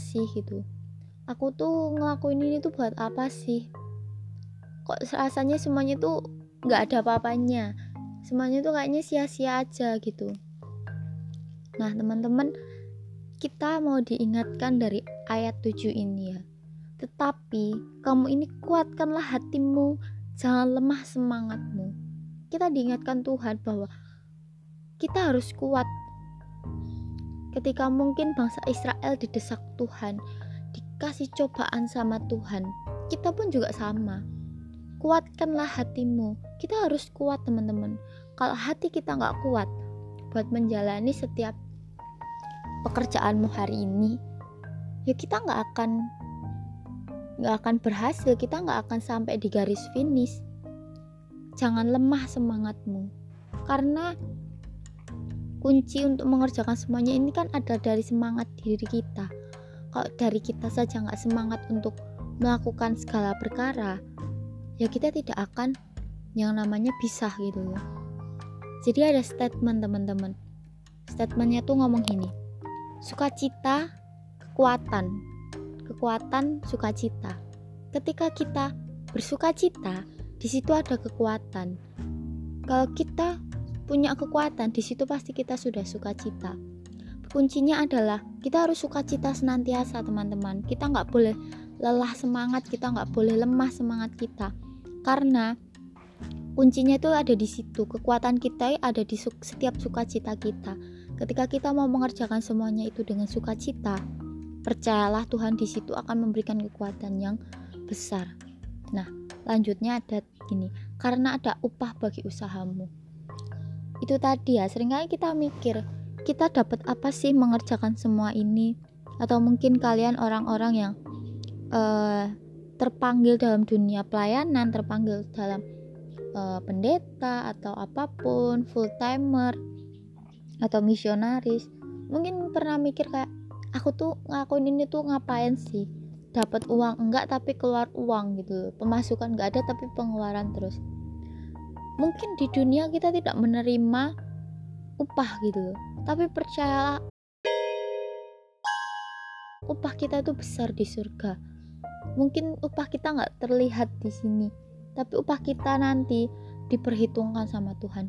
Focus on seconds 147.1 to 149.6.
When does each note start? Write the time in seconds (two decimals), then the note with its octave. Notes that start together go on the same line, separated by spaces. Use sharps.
147.45 G#4 B4 C5 D#5 A#5
148.64 G#5 A#5 C6 G6 G#6 F#7